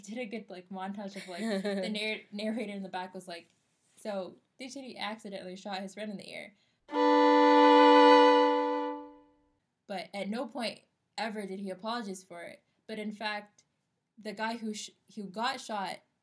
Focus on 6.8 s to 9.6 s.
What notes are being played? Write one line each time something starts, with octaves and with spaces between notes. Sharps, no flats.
D4 B4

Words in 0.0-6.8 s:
did a good like montage of like the narr- narrator in the back was like so Cheney accidentally shot his friend in the ear,